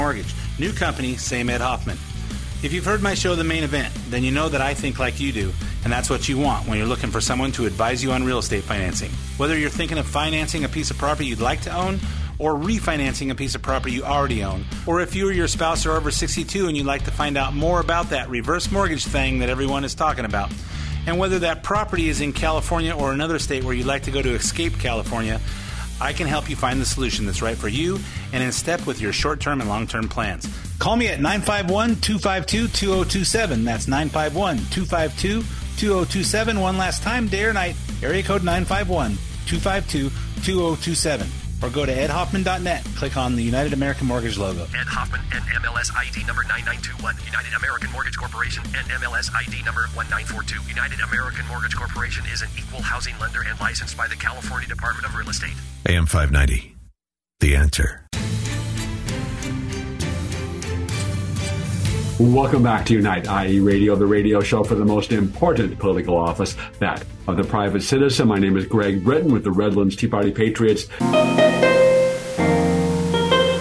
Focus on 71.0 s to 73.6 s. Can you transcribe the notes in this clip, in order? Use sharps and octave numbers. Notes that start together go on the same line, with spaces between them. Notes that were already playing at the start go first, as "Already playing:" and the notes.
Already playing: C3 F3 A#3
D#5
D#5
C5
F2 D#3 A#3
A#4
C5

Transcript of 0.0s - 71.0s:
Mortgage. New company, same Ed Hoffman. If you've heard my show, The Main Event, then you know that I think like you do, and that's what you want when you're looking for someone to advise you on real estate financing. Whether you're thinking of financing a piece of property you'd like to own, or refinancing a piece of property you already own, or if you or your spouse are over 62 and you'd like to find out more about that reverse mortgage thing that everyone is talking about, and whether that property is in California or another state where you'd like to go to escape California, I can help you find the solution that's right for you and in step with your short term and long term plans. Call me at 951 252 2027. That's 951 252 2027. One last time, day or night, area code 951 252 2027 or go to edhoffman.net. Click on the United American Mortgage logo. Ed Hoffman and MLS ID number 9921. United American Mortgage Corporation and MLS ID number 1942. United American Mortgage Corporation is an equal housing lender and licensed by the California Department of Real Estate. AM 590. The answer. Welcome back to Unite IE Radio, the radio show for the most important political office, that of the private citizen. My name is Greg Brittain with the Redlands Tea Party Patriots,